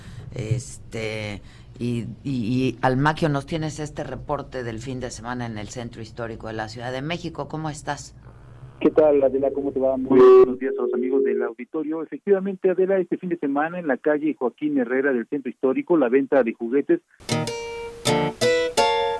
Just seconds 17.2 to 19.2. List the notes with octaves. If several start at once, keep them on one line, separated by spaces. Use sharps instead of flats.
A#2 D#3
A#4
D#2 D3 F3
E4 B4 E5
A#4 C#5 F5 A5